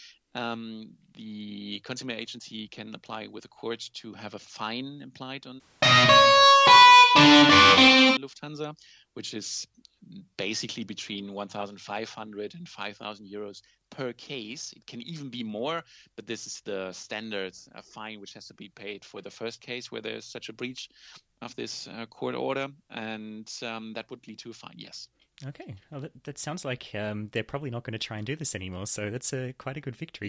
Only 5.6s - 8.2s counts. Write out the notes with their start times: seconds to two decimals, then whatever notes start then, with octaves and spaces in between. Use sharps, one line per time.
5.83 B2 D#5
6.09 C#5
6.67 B4
7.16 D3 D4
7.50 B4 D5
7.78 C4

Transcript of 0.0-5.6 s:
um, the consumer agency can apply with a court to have a fine implied on